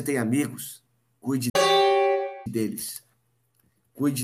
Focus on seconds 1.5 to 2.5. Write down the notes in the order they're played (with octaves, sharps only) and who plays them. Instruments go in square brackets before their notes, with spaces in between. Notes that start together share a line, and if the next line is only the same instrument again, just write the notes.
[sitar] F#4 G4 C#5